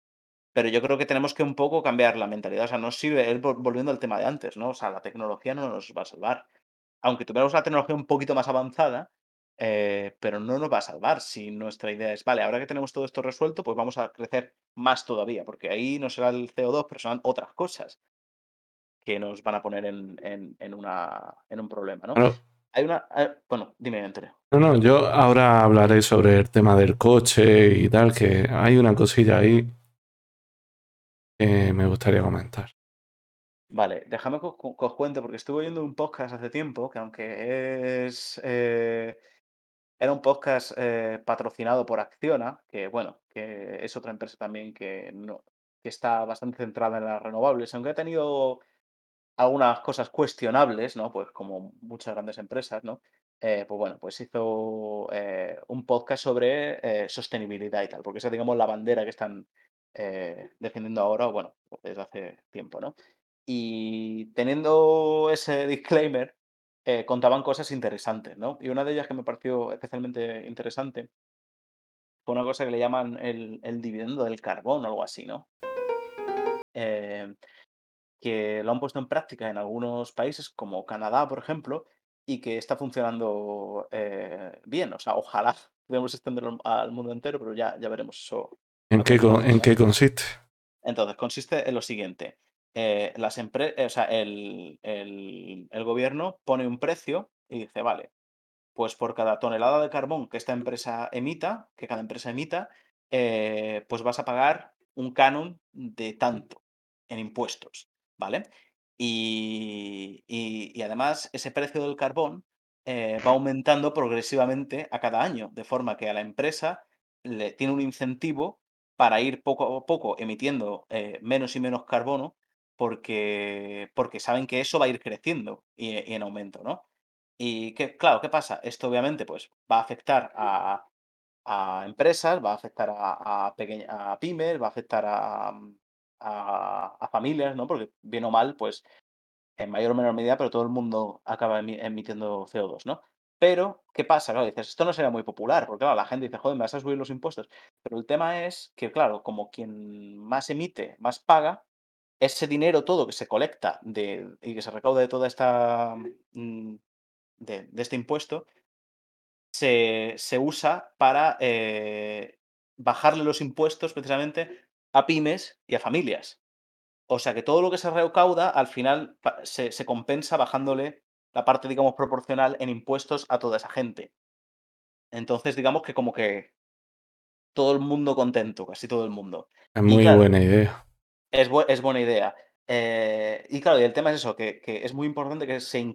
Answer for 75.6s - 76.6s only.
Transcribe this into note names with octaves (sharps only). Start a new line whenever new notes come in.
C5
B4
A#4
G#4
G4
G#4
A#4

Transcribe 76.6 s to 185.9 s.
Eh, que lo han puesto en práctica en algunos países, como Canadá, por ejemplo, y que está funcionando bien. O sea, ojalá podamos extenderlo al mundo entero, pero ya, ya veremos eso. ¿En qué, ¿En qué consiste? Entonces, consiste en lo siguiente. Eh, las o sea, el, gobierno pone un precio y dice, vale, pues por cada tonelada de carbón que esta empresa emita, que cada empresa emita, eh, pues vas a pagar un canon de tanto en impuestos, ¿vale? Y, además ese precio del carbón eh, va aumentando progresivamente a cada año, de forma que a la empresa le tiene un incentivo para ir poco a poco emitiendo eh, menos y menos carbono porque, porque saben que eso va a ir creciendo y, y en aumento, ¿no? Y que, claro, ¿qué pasa? Esto obviamente pues, va a afectar a, a empresas, va a afectar a, a, pymes, va a afectar a, a, a familias, ¿no? Porque bien o mal, pues en mayor o menor medida, pero todo el mundo acaba emi- emitiendo CO2, ¿no? Pero, ¿qué pasa? Claro, dices, esto no será muy popular, porque claro, la gente dice, joder, me vas a subir los impuestos. Pero el tema es que, claro, como quien más emite, más paga, ese dinero todo que se colecta y que se recauda de toda esta, mm, de, este impuesto, se, se usa para eh, bajarle los impuestos precisamente a pymes y a familias. O sea que todo lo que se recauda al final se, se compensa bajándole la parte, digamos, proporcional en impuestos a toda esa gente. Entonces, digamos que como que todo el mundo contento, casi todo el mundo. Es muy claro, buena idea. es, bu- es buena idea. Eh, y claro, y el tema es eso, que, que es muy importante que, se